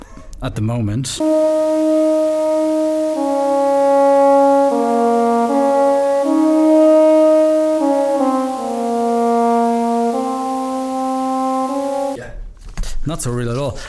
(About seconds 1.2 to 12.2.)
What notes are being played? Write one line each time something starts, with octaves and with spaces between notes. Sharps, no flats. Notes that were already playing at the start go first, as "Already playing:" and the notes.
Already playing: D#4
C#4
A#3
C#4
D#4
C#4
C4
A#3
C4
C#4